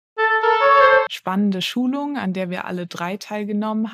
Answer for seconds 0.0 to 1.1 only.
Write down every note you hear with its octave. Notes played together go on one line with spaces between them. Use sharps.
A4
A4 A#4
C#5
C#5
C5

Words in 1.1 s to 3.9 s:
spannende Schulung, an der wir alle drei teilgenommen